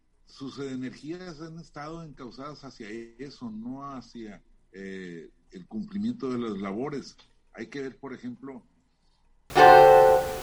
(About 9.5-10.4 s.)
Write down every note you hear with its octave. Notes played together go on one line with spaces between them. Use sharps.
D3 F#4 G4 A4 C5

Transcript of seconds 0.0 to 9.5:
sus energías han estado encausadas hacia eso, no hacia eh, el cumplimiento de las labores. Hay que ver, por ejemplo,